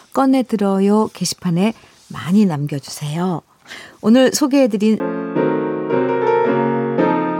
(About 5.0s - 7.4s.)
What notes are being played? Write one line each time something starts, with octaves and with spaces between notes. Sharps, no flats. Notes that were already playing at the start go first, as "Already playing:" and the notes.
Already playing: F3 A3 C#4 C5
D#3 F#3 A3 C4 A#4
C3 F#3 C4 A#4
A#4
A4
A#4
C#3 F#3 A#3
F3 C4 D#4 A4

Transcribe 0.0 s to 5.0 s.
꺼내들어요 게시판에 많이 남겨주세요. 오늘 소개해드린